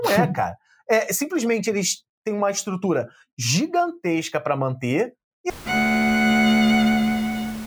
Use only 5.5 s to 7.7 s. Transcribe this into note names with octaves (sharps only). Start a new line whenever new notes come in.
D2 F#5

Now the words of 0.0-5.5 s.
é, cara. É, simplesmente eles têm uma estrutura gigantesca para manter e